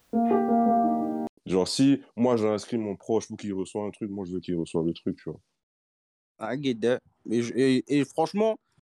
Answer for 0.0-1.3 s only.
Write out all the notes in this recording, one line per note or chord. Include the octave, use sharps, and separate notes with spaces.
A#3
G4
A#3
A#3
D#4
D#4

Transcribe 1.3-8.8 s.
Genre, si moi, j'ai inscrit mon proche pour qu'il reçoive un truc, moi, je veux qu'il reçoive le truc, tu vois. Mais je- et, et franchement,